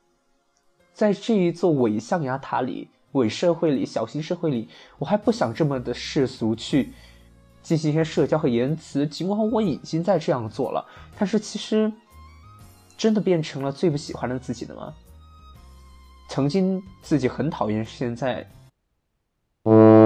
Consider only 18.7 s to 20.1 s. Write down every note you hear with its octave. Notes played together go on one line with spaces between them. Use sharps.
A2